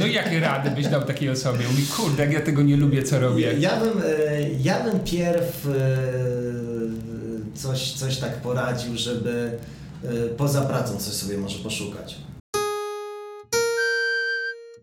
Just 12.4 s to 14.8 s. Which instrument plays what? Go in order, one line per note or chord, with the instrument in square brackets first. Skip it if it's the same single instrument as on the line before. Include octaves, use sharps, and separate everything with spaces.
[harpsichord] G#4
A#4
[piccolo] G6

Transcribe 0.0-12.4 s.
no jakie rady byś dał takiej osobie? Mówi, kurde, jak ja tego nie lubię, co robię. Ja bym, e, ja bym pierw e, coś, coś tak poradził, żeby e, poza pracą coś sobie może poszukać.